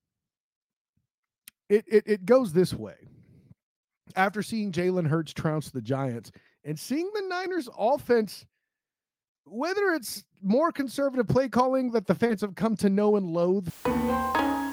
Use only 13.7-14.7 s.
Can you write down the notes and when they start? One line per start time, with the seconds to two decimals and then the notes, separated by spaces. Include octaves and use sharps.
13.85 D#2 B3 B4 A5
14.08 C5 G5 C6
14.35 C#4 D#4 G#6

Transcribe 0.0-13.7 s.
it it, it goes this way. After seeing Jalen Hurts trounce the Giants and seeing the Niners offense, whether it's more conservative play calling that the fans have come to know and loathe